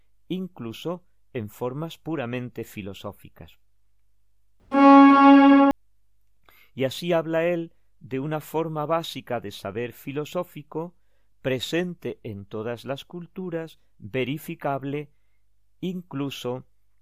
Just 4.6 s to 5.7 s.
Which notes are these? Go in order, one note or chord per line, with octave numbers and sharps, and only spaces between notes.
C#4
C#4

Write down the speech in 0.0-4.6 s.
incluso en formas puramente filosóficas.